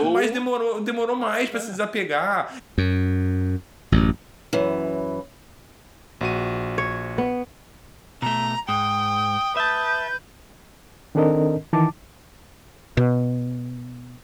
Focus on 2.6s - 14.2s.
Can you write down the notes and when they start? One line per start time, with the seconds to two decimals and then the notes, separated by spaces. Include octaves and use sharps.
2.78 F#2
3.92 A1 F#2
4.53 F#2 E3
6.21 A#1 F#4 D#7
6.78 C#5
7.18 B3
8.22 B2 A3 A#5
8.69 G#2 G5 D#6
9.57 B4 E5 A5 G6
11.15 D#3 C4 D4 A4 A#4 D#5
11.73 D#3 E3 A5 D6
12.97 B2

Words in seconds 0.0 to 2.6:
Ou- mais demorou, demorou mais pra se desapegar.